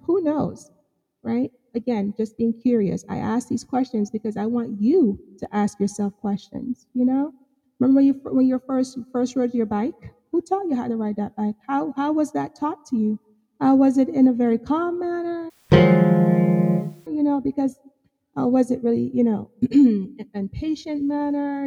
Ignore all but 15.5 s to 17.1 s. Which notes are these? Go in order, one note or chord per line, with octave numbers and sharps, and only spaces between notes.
D#3 F3 F#3 G#3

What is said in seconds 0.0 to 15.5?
Who knows, right? Again, just being curious. I ask these questions because I want you to ask yourself questions, you know? Remember when you when you first first rode your bike? Who taught you how to ride that bike? How how was that taught to you? Uh, was it in a very calm manner?